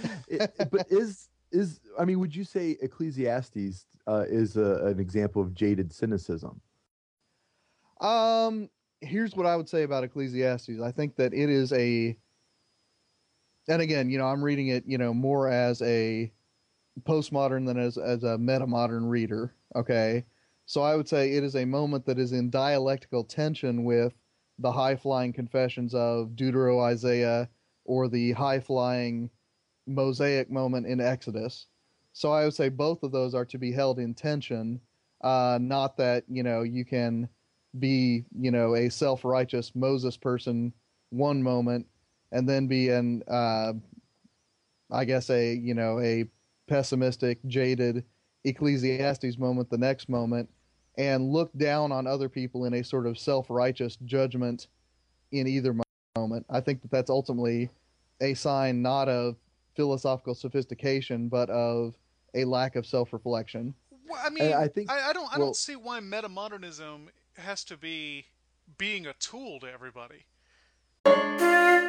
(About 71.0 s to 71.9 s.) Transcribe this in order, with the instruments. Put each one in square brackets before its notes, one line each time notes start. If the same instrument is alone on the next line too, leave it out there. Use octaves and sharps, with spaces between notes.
[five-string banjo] G#3 D4 C#5
[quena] F4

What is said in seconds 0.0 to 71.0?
It- but is is I mean, would you say Ecclesiastes uh, is a, an example of jaded cynicism? Um, here's what I would say about Ecclesiastes. I think that it is a, and again, you know, I'm reading it, you know, more as a postmodern than as as a meta modern reader. Okay, so I would say it is a moment that is in dialectical tension with the high flying confessions of Deutero Isaiah or the high flying Mosaic moment in Exodus. So I would say both of those are to be held in tension. Uh, not that you know you can be you know a self-righteous Moses person one moment and then be an uh, I guess a you know a pessimistic jaded Ecclesiastes moment the next moment and look down on other people in a sort of self-righteous judgment in either moment. I think that that's ultimately a sign not of philosophical sophistication but of a lack of self-reflection. Well, I mean, I I, think- I, don't I well- don't see why metamodernism has to be being a tool to everybody.